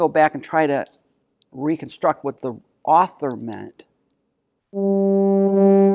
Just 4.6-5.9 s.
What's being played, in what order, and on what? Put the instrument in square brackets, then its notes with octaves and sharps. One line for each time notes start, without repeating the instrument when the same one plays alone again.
[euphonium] G3
G3